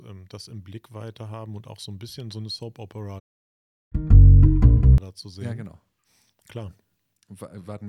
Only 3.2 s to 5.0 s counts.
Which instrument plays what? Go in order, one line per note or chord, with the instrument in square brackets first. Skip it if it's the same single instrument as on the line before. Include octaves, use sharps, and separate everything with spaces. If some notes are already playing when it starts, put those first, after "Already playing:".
[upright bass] D#3
F#1
D#4
A#1
C2